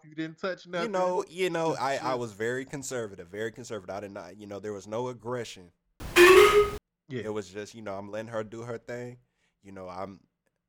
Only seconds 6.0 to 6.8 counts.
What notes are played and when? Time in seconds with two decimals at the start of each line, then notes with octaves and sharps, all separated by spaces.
6.16 F4
6.26 F#4
6.36 G#4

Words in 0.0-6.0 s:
You didn't touch nothing. You know, you know, I, I was very conservative, very conservative. I did not, you know, there was no aggression.